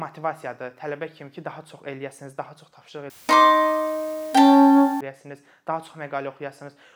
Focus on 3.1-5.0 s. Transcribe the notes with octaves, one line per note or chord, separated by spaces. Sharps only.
D#4 C6 D6
C#4 G5 A5